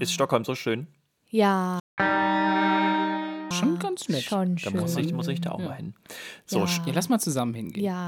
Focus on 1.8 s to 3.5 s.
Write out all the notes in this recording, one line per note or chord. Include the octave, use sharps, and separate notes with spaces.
G3 D#4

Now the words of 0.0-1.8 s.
Ist Stockholm so schön? Ja.